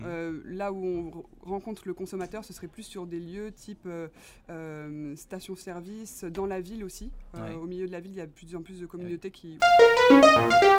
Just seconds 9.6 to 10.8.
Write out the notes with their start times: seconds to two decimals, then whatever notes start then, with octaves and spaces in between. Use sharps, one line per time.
9.62 F5
9.79 A#4
9.97 B4
10.10 C#4
10.23 D#5
10.36 A#2
10.50 F5
10.62 G4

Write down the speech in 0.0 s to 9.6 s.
Euh, là où on rencontre le consommateur, ce serait plus sur des lieux type euh, euh, station-service, dans la ville aussi. Euh, Ouais. Au milieu de la ville, il y a de plus en plus de communautés qui,